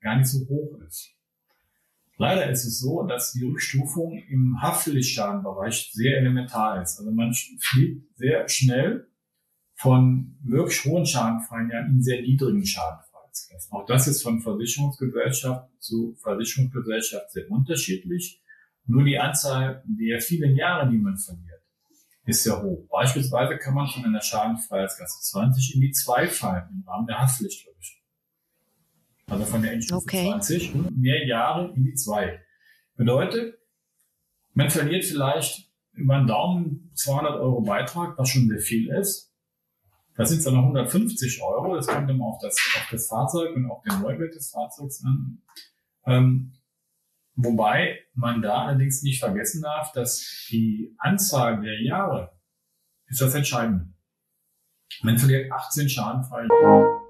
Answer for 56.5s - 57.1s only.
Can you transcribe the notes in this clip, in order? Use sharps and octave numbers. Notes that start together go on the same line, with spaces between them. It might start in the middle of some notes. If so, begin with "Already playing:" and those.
Already playing: A#4
G#2 D#3 G#3 C4